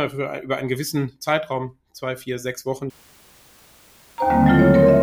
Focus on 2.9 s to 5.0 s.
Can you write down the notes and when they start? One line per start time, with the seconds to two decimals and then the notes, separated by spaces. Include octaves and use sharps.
4.18 D#2 C5 A#5
4.30 D3 D#3 G3 G#3 A#3 C4
4.46 F#3 G#3 A3 E4 F4 A4
4.59 C#5
4.74 A#4 C#5 C6
4.87 D#5 E5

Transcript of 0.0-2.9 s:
mal für, über einen gewissen Zeitraum zwei, vier, sechs Wochen,